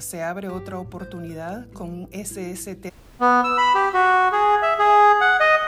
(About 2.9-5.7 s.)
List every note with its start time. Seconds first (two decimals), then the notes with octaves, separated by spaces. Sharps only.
3.21 B3
3.44 E6
3.57 B5
3.75 G4
3.94 F#4
4.32 G#4
4.62 E5
4.79 G#4
5.21 F#5
5.40 D#5